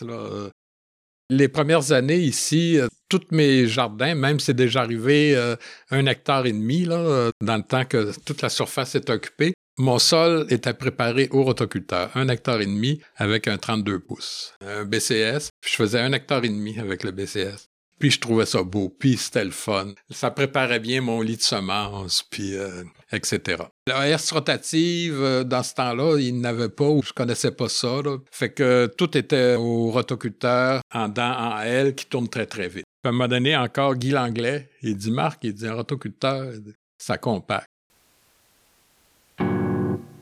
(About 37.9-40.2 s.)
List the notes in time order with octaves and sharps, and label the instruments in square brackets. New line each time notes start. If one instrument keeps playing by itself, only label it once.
[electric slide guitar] G2 A#2 D3 F#3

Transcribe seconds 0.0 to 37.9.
Euh, Les premières années ici, euh, tous mes jardins, même c'est déjà arrivé euh, un hectare et demi, euh, dans le temps que toute la surface est occupée, mon sol était préparé au rotoculteur, un hectare et demi avec un 32 pouces, un BCS. Je faisais un hectare et demi avec le BCS. Puis je trouvais ça beau, puis c'était le fun. Ça préparait bien mon lit de semences, puis euh, etc. La herse rotative, euh, dans ce temps-là, il n'avait pas, ou je connaissais pas ça. Là. Fait que tout était au rotoculteur, en dents, en L, qui tourne très, très vite. Puis à un moment donné, encore, Guy Langlais, il dit, Marc, il dit, un rotoculteur, ça compacte.